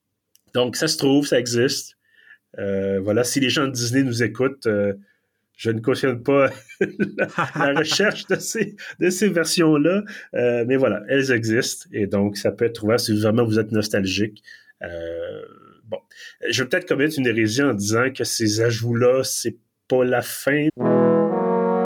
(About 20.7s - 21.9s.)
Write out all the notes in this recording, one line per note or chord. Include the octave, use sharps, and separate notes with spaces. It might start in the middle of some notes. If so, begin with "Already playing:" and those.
B2 E3 G#3
F#3 A#3